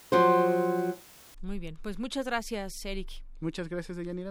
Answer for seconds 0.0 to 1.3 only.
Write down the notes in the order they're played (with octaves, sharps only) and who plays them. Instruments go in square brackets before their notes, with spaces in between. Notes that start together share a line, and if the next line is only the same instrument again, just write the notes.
[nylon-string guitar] F3 F#3 C5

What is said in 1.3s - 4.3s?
Muy bien, pues muchas gracias, Eric. Muchas gracias, Deyanira.